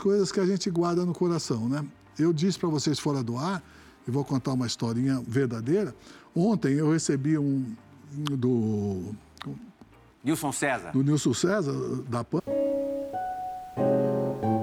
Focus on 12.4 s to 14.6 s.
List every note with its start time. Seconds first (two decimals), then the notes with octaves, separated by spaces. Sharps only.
12.47 C#4 D#4
13.13 F#5
13.77 C3 F3 F#3 G#3 D#4
14.43 A2 G5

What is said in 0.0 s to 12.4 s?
coisas que a gente guarda no coração, né? Eu disse para vocês fora do ar, e vou contar uma historinha verdadeira. Ontem eu recebi um do, Nilson César, do Nilson César, da PAN,